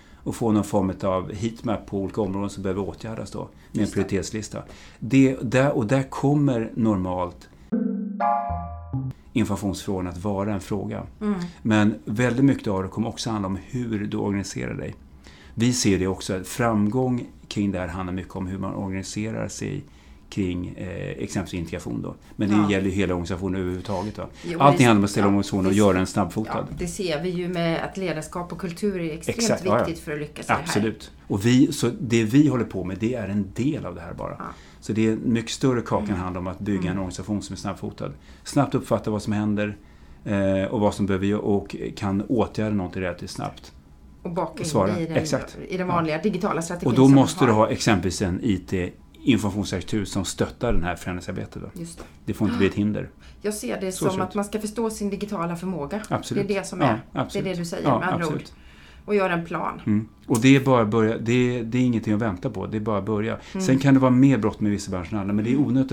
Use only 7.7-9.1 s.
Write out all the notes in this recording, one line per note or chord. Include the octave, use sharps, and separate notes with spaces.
G3 A3 B3
D5 F5 G#5 B5 C6 D6
E2
C3